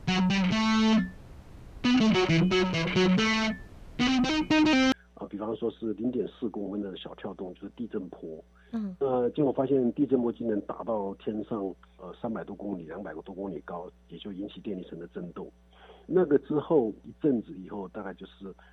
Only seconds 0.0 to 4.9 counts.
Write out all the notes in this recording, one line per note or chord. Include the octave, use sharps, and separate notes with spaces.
F#3
G3
A3
B3
A3
F#3
E3
F#3
E3
F#3
A3
B3
C4
C4
D#4
D#4
D#4
C4